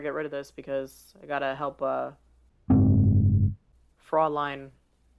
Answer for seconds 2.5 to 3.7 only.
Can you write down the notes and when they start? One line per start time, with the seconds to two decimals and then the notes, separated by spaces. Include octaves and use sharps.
2.70 F#1 G#2 C4